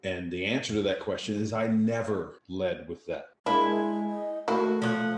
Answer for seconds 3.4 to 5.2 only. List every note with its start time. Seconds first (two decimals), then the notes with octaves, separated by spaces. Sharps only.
3.46 G#3 A#3 D4 E4 G#5
4.09 D#5
4.48 D#3 A3 A#3 E4 F#4
4.82 F3 C#5 F#5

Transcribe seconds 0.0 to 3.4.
And the answer to that question is I never led with that.